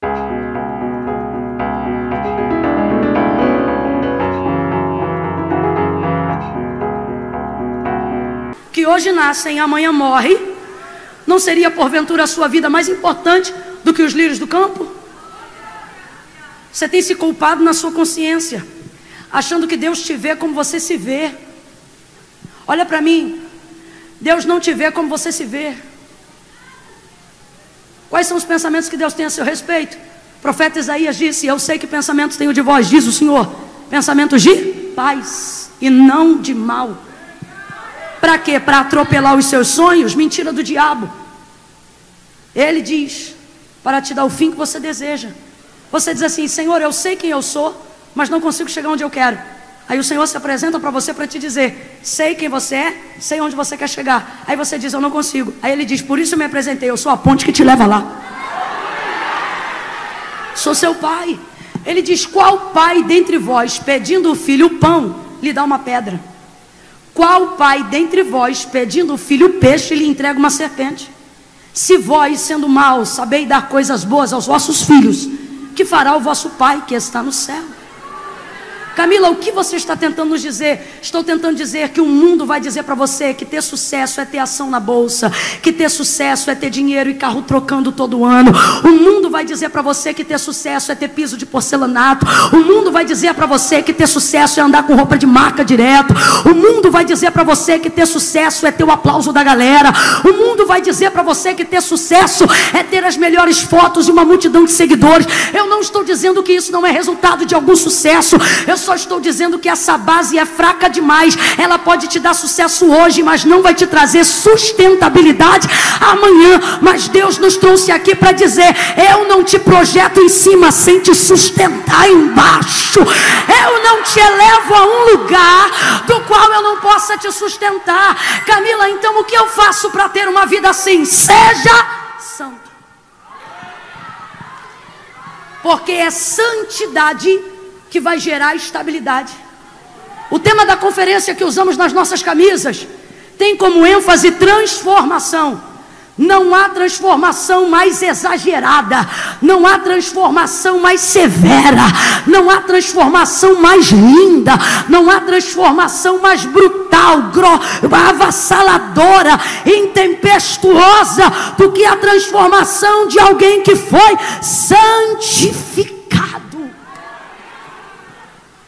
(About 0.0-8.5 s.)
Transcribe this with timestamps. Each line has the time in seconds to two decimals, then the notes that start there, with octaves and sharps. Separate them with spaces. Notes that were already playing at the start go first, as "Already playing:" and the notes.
0.02 C#2 G#4
0.29 B2
0.55 C#2
0.81 B2
1.07 C#2 G#4
1.33 B2
1.59 C#2
1.85 B2
2.11 C#2
2.25 G#4
2.37 B2 G#4
2.50 E4
2.63 C#2 D4
2.77 G#3
2.90 B2 A3
3.03 D4
3.15 C#2 E4
3.29 D4
3.38 B3
3.42 B2 C#4
3.54 B3
3.68 C#2
3.85 C#4
3.94 B2
4.02 B3
4.20 F#2 C#4
4.46 C#3 E3
4.72 F#2
4.98 C#3 E3
5.24 F#2
5.37 E4
5.50 C#3 E3 F#4
5.63 G#4
5.76 F#2 G#4
6.03 C#3 E3
6.29 C#2
6.55 B2
6.81 C#2 G#4
7.07 B2
7.33 C#2
7.59 B2
7.85 C#2 F#4
8.11 B2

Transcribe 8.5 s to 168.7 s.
que hoje nascem e amanhã morrem, não seria porventura a sua vida mais importante do que os lírios do campo? Você tem se culpado na sua consciência, achando que Deus te vê como você se vê. Olha para mim, Deus não te vê como você se vê. Quais são os pensamentos que Deus tem a seu respeito? O profeta Isaías disse: Eu sei que pensamentos tenho de vós, diz o Senhor, pensamentos de paz e não de mal. Para quê? Para atropelar os seus sonhos? Mentira do diabo. Ele diz: para te dar o fim que você deseja. Você diz assim: Senhor, eu sei quem eu sou, mas não consigo chegar onde eu quero. Aí o Senhor se apresenta para você para te dizer: sei quem você é, sei onde você quer chegar. Aí você diz: eu não consigo. Aí ele diz: por isso eu me apresentei, eu sou a ponte que te leva lá. Sou seu pai. Ele diz: qual pai dentre vós, pedindo o filho pão, lhe dá uma pedra? Qual pai dentre vós, pedindo o filho peixe, lhe entrega uma serpente? Se vós, sendo maus, sabeis dar coisas boas aos vossos filhos, que fará o vosso pai que está no céu? Camila, o que você está tentando nos dizer? Estou tentando dizer que o mundo vai dizer para você que ter sucesso é ter ação na bolsa, que ter sucesso é ter dinheiro e carro trocando todo ano. O mundo vai dizer para você que ter sucesso é ter piso de porcelanato. O mundo vai dizer para você que ter sucesso é andar com roupa de marca direto. O mundo vai dizer para você que ter sucesso é ter o aplauso da galera. O mundo vai dizer para você que ter sucesso é ter as melhores fotos e uma multidão de seguidores. Eu não estou dizendo que isso não é resultado de algum sucesso. Eu só estou dizendo que essa base é fraca demais. Ela pode te dar sucesso hoje, mas não vai te trazer sustentabilidade amanhã. Mas Deus nos trouxe aqui para dizer: eu não te projeto em cima sem te sustentar embaixo. Eu não te elevo a um lugar do qual eu não possa te sustentar. Camila, então o que eu faço para ter uma vida assim? Seja santo. Porque é santidade que vai gerar estabilidade. O tema da conferência que usamos nas nossas camisas tem como ênfase transformação. Não há transformação mais exagerada, não há transformação mais severa, não há transformação mais linda, não há transformação mais brutal, avassaladora, intempestuosa do que a transformação de alguém que foi santificado.